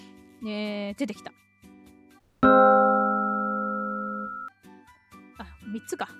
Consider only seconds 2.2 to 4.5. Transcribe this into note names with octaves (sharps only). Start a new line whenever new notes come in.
G#3 C4 C5 E6 F6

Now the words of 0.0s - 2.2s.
ね、出てきた。